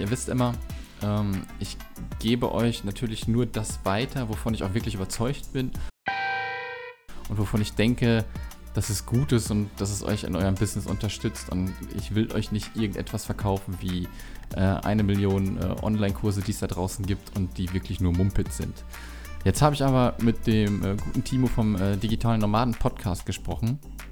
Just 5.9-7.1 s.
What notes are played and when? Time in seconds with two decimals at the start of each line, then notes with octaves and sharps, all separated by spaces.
6.08 A#4 B4 G5